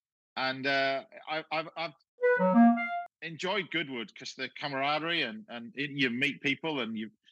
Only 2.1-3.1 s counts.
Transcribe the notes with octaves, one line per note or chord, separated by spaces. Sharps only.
B4
F#3
A#3
F5